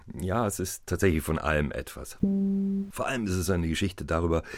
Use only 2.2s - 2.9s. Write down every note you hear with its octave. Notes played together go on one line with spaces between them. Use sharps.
G3